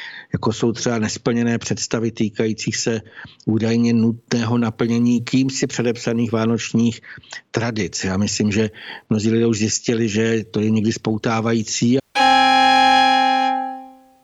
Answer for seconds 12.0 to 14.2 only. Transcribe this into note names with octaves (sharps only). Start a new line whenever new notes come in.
C4 G#5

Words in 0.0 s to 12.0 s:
jako jsou třeba nesplněné představy týkajících se údajně nutného naplnění kým si předepsaných vánočních tradic. Já myslím, že mnozí lidé už zjistili, že to je někdy spoutávající